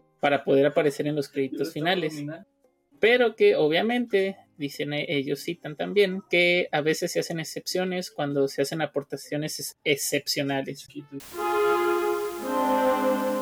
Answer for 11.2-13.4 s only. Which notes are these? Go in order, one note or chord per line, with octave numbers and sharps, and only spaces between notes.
F4 G#4
G#3 C4 D4 C5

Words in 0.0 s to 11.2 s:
para poder aparecer en los créditos finales. Pero que obviamente, dicen e, ellos, citan también, que a veces se hacen excepciones cuando se hacen aportaciones excepcionales.